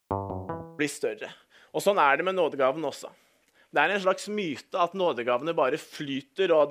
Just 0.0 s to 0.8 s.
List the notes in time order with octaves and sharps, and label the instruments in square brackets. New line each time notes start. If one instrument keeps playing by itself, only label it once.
[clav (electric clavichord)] G2
F#2
E3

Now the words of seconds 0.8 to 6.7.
bli større. Og Sånn er det med nådegaven også. Det er en slags myte at nådegavene bare flyter og